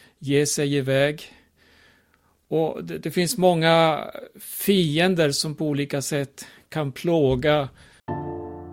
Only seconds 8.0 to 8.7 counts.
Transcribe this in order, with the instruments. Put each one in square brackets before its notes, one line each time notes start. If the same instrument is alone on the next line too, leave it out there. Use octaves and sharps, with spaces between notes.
[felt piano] F2 D3 F3 A5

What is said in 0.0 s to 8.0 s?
ge sig iväg. Och det, det, finns många fiender som på olika sätt kan plåga